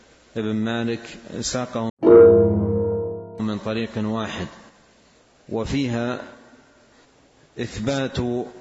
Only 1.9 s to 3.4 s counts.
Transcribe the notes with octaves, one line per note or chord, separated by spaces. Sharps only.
F2 G#2 E4 F4 A#4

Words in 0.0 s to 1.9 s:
بن مالك ساقه